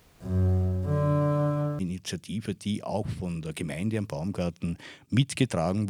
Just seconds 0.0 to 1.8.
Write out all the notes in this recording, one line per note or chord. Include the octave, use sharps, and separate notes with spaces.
F#2
D3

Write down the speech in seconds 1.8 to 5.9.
Initiative, die auch von der Gemeinde am Baumgarten mitgetragen